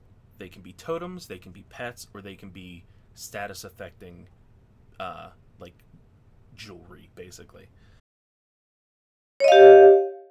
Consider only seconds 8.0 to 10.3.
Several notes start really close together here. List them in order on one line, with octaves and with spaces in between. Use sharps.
C#5 D#5 F5 G4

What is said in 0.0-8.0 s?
they can be totems, they can be pets, or they can be status affecting, uh, like jewelry, basically,